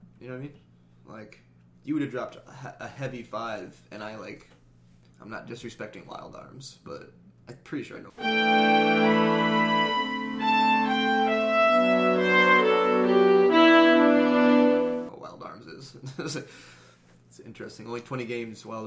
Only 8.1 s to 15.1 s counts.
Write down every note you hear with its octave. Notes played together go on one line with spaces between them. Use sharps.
E3 A3 D4 G5
B5
D3 A3 C4
A5
G5
E5
F#3 B3 D4
C5
A4
G4
E3 B3 D4 E4
D4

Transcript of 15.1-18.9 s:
what Wild Arms is. it's, like- it's interesting. Only 20 games Wild